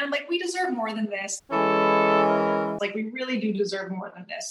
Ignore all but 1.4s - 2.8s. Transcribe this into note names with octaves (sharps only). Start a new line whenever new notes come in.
E3 G#3 C#4 E4 A4
A#4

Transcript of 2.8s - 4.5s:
Like, we really do deserve more than this.